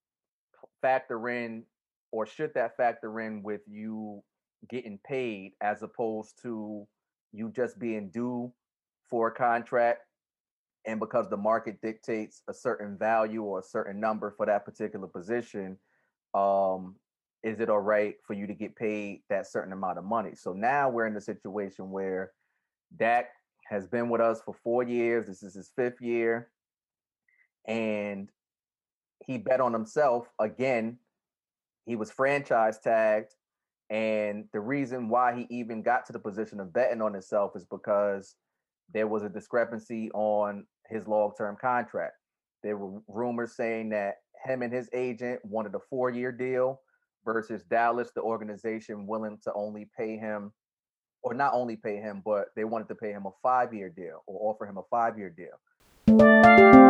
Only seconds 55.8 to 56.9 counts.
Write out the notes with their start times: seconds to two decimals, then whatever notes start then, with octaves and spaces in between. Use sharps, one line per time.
56.08 A3
56.19 D5
56.44 F5
56.58 G4
56.73 C4